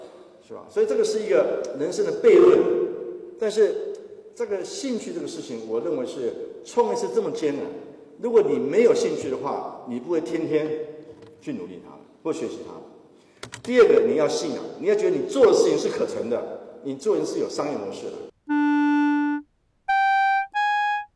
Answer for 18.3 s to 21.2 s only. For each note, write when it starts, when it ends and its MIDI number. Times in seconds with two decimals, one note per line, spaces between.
18.50 19.36 62
19.89 20.40 79
20.55 20.99 80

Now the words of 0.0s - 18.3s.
是吧？所以这个是一个人生的悖论。但是这个兴趣这个事情，我认为是创业是这么艰难。如果你没有兴趣的话，你不会天天去努力它，或学习它。第二个，你要信仰，你要觉得你做的事情是可成的，你做人是有商业模式的。